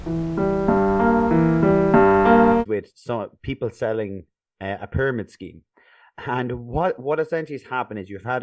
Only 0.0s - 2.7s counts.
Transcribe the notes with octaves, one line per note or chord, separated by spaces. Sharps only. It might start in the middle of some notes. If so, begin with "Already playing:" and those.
E3
G3
G2
A#3
E3
G3
G2
A#3